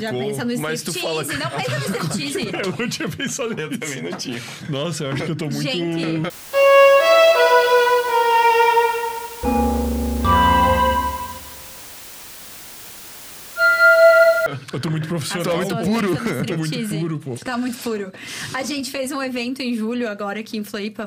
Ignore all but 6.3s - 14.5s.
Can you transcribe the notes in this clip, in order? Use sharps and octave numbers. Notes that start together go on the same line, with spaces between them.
C#5
E5
B4
A#4
C#2 A#3 C4 B4 G#5
F2 C5 B5 D6
E5 F6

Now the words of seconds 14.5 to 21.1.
Eu tô muito profissional. pessoas muito puro. Tô muito puro, pô. Tá muito puro. A gente fez um evento em julho, agora aqui em Floripa.